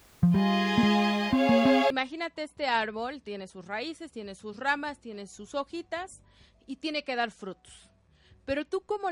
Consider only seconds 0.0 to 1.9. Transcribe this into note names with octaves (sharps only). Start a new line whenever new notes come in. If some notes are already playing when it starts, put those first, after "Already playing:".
F3
G3 F4 G#4 D#5 G#5
A#3
G#3
C4 G#4 C#5 F5
A#3
C4